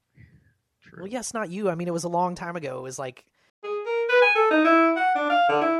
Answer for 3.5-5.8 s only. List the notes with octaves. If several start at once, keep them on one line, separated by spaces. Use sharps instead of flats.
G#4
A#4
B4
G#5
A4
D#4
E4
F#5
D4
F5
D3
E4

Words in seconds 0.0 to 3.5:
True. Well, yes, not you. I mean, it was a long time ago. It was like